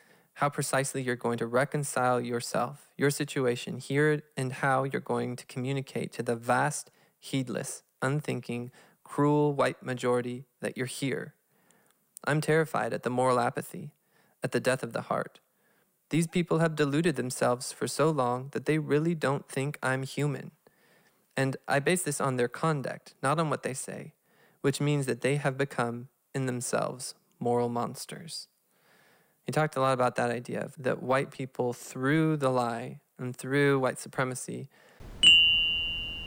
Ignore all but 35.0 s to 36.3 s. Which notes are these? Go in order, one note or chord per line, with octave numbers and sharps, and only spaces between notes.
F7 F#7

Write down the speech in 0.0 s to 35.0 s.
How precisely you're going to reconcile yourself, your situation here, and how you're going to communicate to the vast, heedless, unthinking, cruel white majority that you're here. I'm terrified at the moral apathy, at the death of the heart. These people have deluded themselves for so long that they really don't think I'm human. And I base this on their conduct, not on what they say, which means that they have become, in themselves, moral monsters. He talked a lot about that idea of that white people, through the lie and through white supremacy,